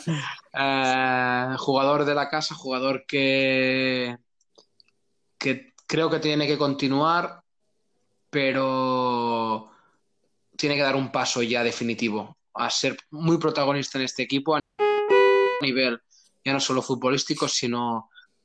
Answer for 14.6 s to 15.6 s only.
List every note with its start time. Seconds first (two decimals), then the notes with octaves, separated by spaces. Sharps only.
14.80 G#4
15.10 G4 B4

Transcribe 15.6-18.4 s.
nivel ya no solo futbolístico, sino